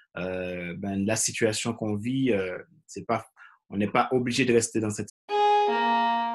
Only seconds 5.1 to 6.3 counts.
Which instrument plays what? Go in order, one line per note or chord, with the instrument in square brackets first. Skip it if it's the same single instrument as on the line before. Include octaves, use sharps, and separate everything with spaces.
[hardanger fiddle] G#4
A#3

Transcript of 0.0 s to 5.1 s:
ben, la situation qu'on vit, c'est pas, on n'est pas obligé de rester dans cette